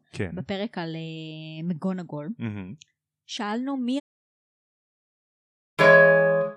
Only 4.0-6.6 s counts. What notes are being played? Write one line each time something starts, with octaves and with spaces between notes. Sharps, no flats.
E3 G#3 C#5